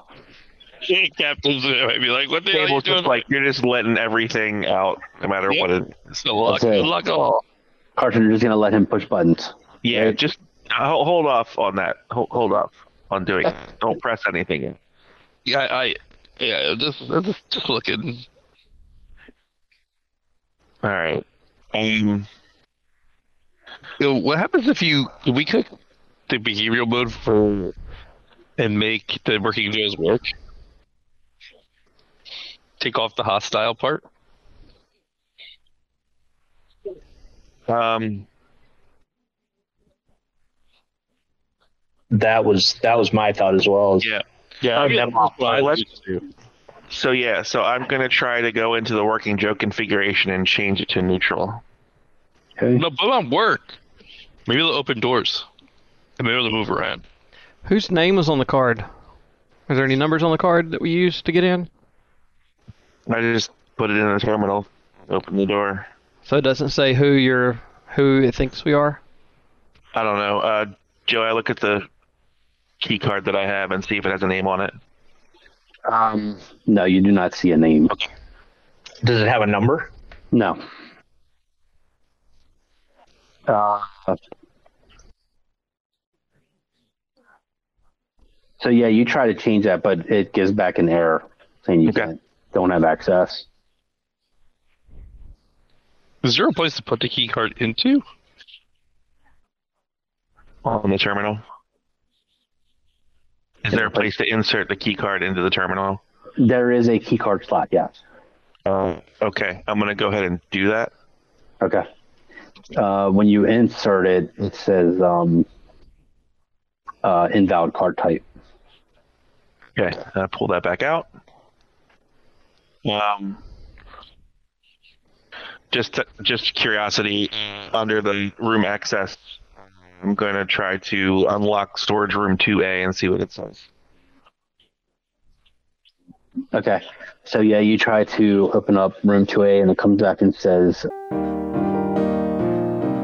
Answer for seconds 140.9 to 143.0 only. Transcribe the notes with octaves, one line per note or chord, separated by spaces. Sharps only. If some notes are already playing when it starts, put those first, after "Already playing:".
Already playing: G4
D#2 D#3 G3 A#3
G2 D#3 G3 F4
G4
A#4
G4
D#2 D#3 G3 A#3 D#4
A#2 F3 A#3
C3 G3 A#3 D#4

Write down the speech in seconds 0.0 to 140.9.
Captain's gonna be like, "What the hell are you Cable's doing?" just like you're just letting everything out, no matter Yep. what it is. Just unlock, That's it. unlock all. Carson, you're just gonna let him push buttons. Yeah, just ho- hold off on that. Hold, hold off on doing it. Don't press anything. Yeah, I. I yeah, just, just, just looking. All right. Um, You what happens if you if we click the behavioral mode for and make the working Joes work? Take off the hostile part. um, that was that was my thought as well. Yeah. yeah. Okay. I'm- That's what I let's- used to do. so yeah, so I'm gonna try to go into the working Joe configuration and change it to neutral. Okay. No, but on work. Maybe they'll open doors. And maybe they'll move around. Whose name was on the card? Is there any numbers on the card that we use to get in? I just put it in the terminal, open the door. So it doesn't say who you're, who it thinks we are. I don't know. Uh, Joe, I look at the key card that I have and see if it has a name on it. Um, no, you do not see a name. Okay. Does it have a number? No. Uh, so yeah, you try to change that, but it gives back an error saying you Okay. can't, don't have access. Is there a place to put the key card into? on the terminal. Is there a place to insert the key card into the terminal? There is a key card slot, yes. Uh, okay, I'm gonna go ahead and do that. Okay. Uh, when you insert it, it says um, uh, invalid card type. Okay, uh, pull that back out. Um, just just curiosity, under the room access, I'm going to try to unlock storage room 2A and see what it says. Okay. So yeah, you try to open up room 2A and it comes back and says